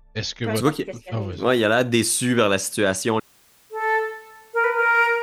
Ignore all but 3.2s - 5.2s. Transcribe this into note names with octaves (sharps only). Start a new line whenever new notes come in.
A4
A#4
B4
A#4